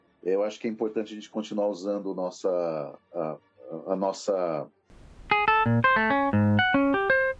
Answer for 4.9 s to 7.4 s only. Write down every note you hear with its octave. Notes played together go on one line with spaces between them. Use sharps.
G#4
A4
A#2
C5
A3
C#4
G#2
F#5
C#4
G4
C5